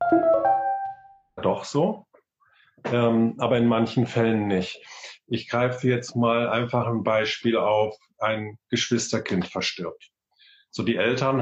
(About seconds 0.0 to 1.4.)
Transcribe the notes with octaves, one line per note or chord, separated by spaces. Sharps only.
F5
E4
E5
C#5
G5